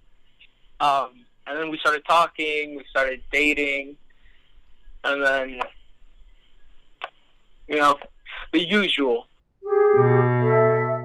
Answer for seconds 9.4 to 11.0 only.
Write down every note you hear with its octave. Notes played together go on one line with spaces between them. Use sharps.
G4 G#4
B2
A4 E5